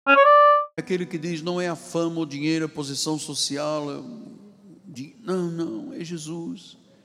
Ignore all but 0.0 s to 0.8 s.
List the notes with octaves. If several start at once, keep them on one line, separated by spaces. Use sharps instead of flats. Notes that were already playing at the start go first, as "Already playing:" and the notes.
C#4
C#5
D5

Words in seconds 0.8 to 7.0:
aquele que diz: não é a fama, o dinheiro, a posição social. Não, não, é Jesus.